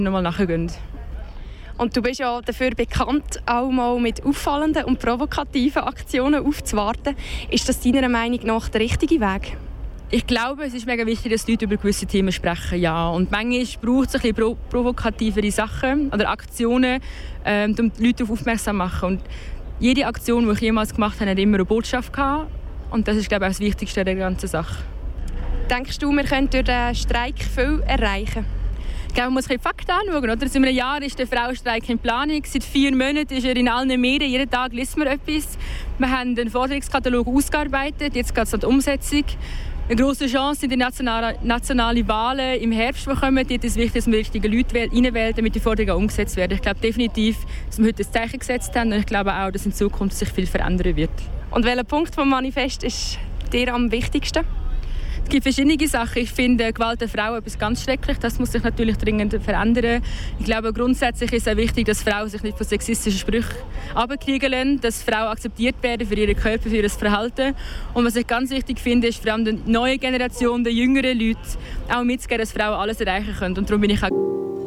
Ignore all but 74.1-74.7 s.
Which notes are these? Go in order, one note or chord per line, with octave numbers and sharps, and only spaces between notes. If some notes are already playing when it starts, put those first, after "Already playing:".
Already playing: G3 C#4 F4 A#4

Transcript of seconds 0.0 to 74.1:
nochmal nachgehen. Und du bist ja dafür bekannt, auch mal mit auffallenden und provokativen Aktionen aufzuwarten. Ist das deiner Meinung nach der richtige Weg? Ich glaube, es ist mega wichtig, dass Leute über gewisse Themen sprechen, ja. Und manchmal braucht es ein bisschen provokativere Sachen oder Aktionen, ähm, um die Leute darauf aufmerksam zu machen. Und jede Aktion, die ich jemals gemacht habe, hat immer eine Botschaft gehabt. Und das ist, glaube ich, auch das Wichtigste der ganzen Sache. Denkst du, wir können durch den Streik viel erreichen? man muss die Fakten anschauen. Oder? Seit einem Jahr ist der Frauenstreik in Planung. Seit vier Monaten ist er in allen Medien. Jeden Tag liest man etwas. Wir haben den Forderungskatalog ausgearbeitet. Jetzt geht es an die Umsetzung. Eine große Chance sind die nationalen nationale Wahlen im Herbst, die kommen. Dort ist es wichtig, dass wir richtige Leute reinwählen, damit die Forderungen umgesetzt werden. Ich glaube definitiv, dass wir heute ein Zeichen gesetzt haben und ich glaube auch, dass in Zukunft sich viel verändern wird. Und welcher Punkt vom Manifest ist dir am wichtigsten? Es gibt verschiedene Sachen. Ich finde Gewalt der Frau etwas ganz schrecklich. Das muss sich natürlich dringend verändern. Ich glaube grundsätzlich ist es auch wichtig, dass Frauen sich nicht von sexistischen Sprüchen abkriegen lassen, dass Frauen akzeptiert werden für ihren Körper, für ihr Verhalten. Und was ich ganz wichtig finde, ist vor allem die neue Generation, die jüngeren Leute, auch mitzugeben, dass Frauen alles erreichen können. Und darum bin ich auch